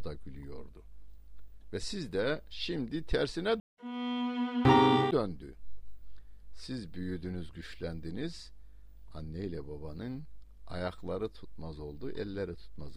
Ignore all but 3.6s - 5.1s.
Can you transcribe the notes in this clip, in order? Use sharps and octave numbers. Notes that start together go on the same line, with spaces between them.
B3
G#2 C3 G4 A#5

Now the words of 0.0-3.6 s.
da gülüyordu. Ve siz de şimdi tersine